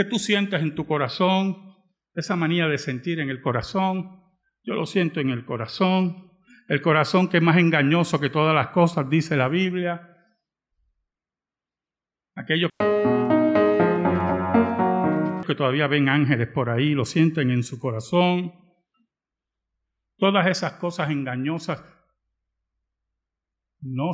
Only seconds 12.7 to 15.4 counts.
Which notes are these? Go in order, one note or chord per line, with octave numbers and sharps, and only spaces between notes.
G#3
B2
D#4
G#3
F3
F#2
F#2
A#3
F#3
D#3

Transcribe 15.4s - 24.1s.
que todavía ven ángeles por ahí lo sienten en su corazón. Todas esas cosas engañosas no